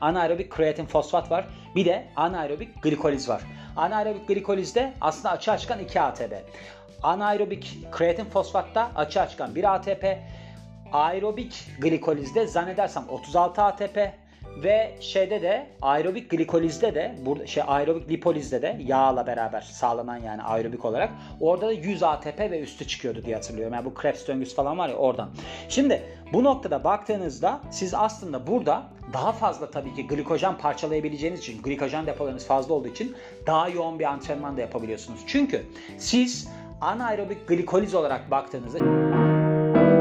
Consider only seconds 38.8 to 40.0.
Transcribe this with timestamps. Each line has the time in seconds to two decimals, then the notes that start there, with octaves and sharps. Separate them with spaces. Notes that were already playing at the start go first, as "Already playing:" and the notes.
Already playing: C3 D#3 F#3 A#3
39.12 D#3 F#3 A#3 D#4
39.74 D#3 G3 B3 E4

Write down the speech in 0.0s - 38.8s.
Anaerobik kreatin fosfat var. Bir de anaerobik glikoliz var. Anaerobik glikolizde aslında açığa çıkan 2 ATP. Anaerobik kreatin fosfatta açığa çıkan 1 ATP. Aerobik glikolizde zannedersem 36 ATP Ve şeyde de aerobik glikolizde de burada şey aerobik lipolizde de yağla beraber sağlanan yani aerobik olarak orada da 100 ATP ve üstü çıkıyordu diye hatırlıyorum. Yani bu Krebs döngüsü falan var ya oradan. Şimdi bu noktada baktığınızda siz aslında burada daha fazla tabii ki glikojen parçalayabileceğiniz için, glikojen depolarınız fazla olduğu için daha yoğun bir antrenman da yapabiliyorsunuz. Çünkü siz anaerobik glikoliz olarak baktığınızda